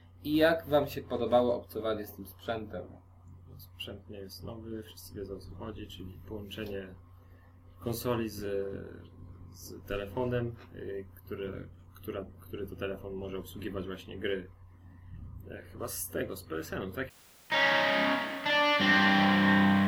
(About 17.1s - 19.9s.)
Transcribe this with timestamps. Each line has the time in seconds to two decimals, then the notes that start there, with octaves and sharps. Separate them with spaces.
17.52 C#4 D#4
18.46 D4 D5
18.80 G2 C4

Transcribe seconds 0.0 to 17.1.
I jak Wam się podobało obcowanie z tym sprzętem? Sprzęt nie jest nowy, wszyscy wiedzą o co chodzi, czyli połączenie konsoli z, z telefonem, y, który, która, który to telefon może obsługiwać właśnie gry. E, Chyba z tego, z PSN-u, tak?